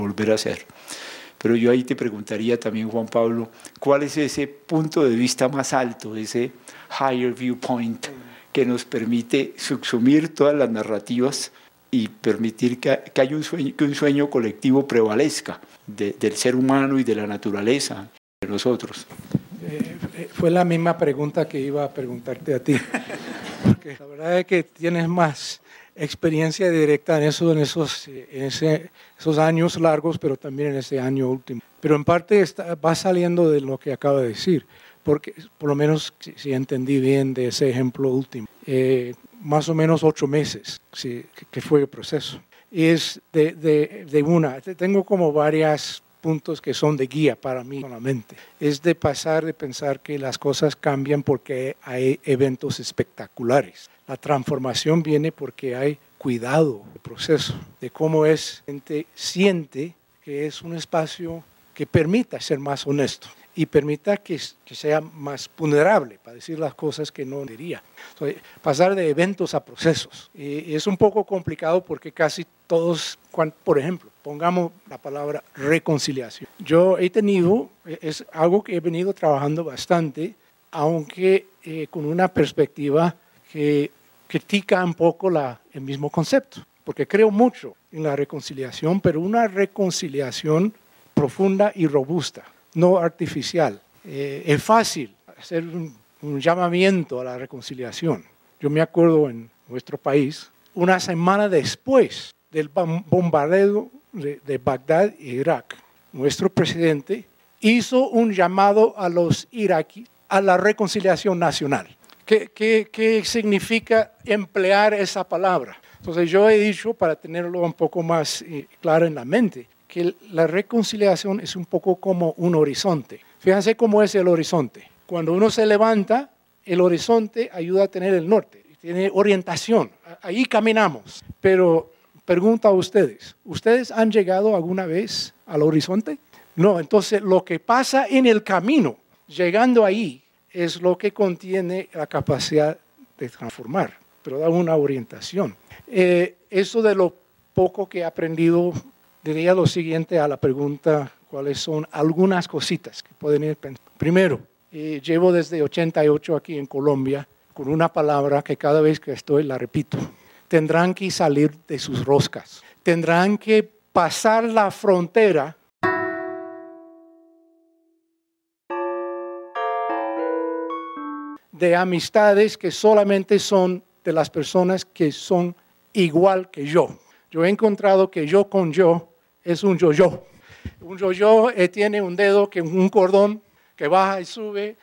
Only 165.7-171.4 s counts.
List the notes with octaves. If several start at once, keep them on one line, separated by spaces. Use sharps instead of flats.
E4 F#4
F4 C#5 A5 D6
A4 C5 F5 A#5 D6 G#6
E4 C#5 G5 A5
E4 A#4 B4
C#6
D4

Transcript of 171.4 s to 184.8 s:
de amistades que solamente son de las personas que son igual que yo. Yo he encontrado que yo con yo es un yo-yo. Un yo-yo eh, tiene un dedo que un cordón que baja y sube,